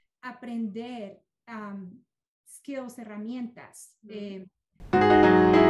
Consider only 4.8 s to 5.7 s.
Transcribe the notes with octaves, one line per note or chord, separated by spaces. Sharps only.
G#2 F#4
G#4
D#4 F#4
F#3 D#4 F#4
E4 G#4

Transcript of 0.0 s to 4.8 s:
aprender skills, herramientas eh,